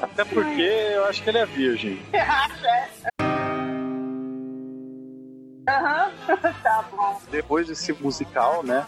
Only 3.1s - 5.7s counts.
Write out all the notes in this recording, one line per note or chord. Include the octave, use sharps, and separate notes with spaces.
C3 D#3 D#5